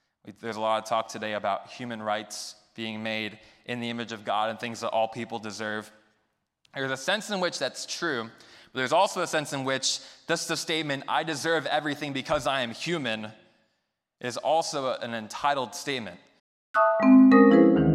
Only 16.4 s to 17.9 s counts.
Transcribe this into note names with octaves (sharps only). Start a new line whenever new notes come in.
E5 A5 C#6 D#6 E6 F#6
G#3 C4
G#3 C#4 A#4 C5 D#6 A#6
F3 E4 G#4 B4 C5
D2 D#3 E3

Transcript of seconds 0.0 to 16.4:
There's a lot of talk today about human rights being made in the image of God and things that all people deserve. There's a sense in which that's true, but there's also a sense in which just the statement, I deserve everything because I am human, is also an entitled statement.